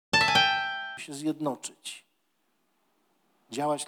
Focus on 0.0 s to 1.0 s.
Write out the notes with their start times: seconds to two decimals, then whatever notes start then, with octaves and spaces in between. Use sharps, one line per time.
0.13 A5
0.21 E5
0.28 G#5
0.35 G5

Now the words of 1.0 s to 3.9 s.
się zjednoczyć, działać